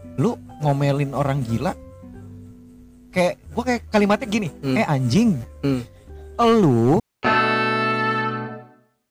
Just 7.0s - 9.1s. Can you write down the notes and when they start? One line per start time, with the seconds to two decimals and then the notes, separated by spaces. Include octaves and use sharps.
7.25 B2 A3 D4 A4